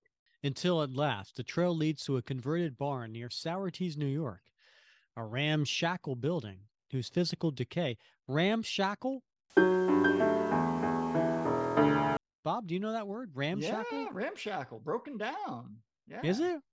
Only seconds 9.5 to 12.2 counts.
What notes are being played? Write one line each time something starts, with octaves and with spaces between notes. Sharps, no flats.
F#3 G6
G2
G6
A3
E2
E2
E3
E1
D2